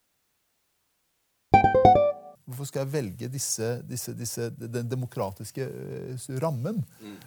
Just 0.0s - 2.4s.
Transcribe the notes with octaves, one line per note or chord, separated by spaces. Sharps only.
G5
G5
C5
F#5
D5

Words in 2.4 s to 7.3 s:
Hvorfor skal jeg velge disse, disse, disse, den demokratiske uh, rammen mm.